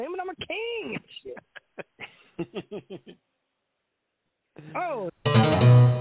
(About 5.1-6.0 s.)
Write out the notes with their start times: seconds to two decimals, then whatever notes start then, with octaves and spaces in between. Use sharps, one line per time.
5.26 D3
5.34 A2
5.43 D#3
5.52 F#2
5.61 B2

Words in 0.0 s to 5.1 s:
damn it, I'm a king. Oh,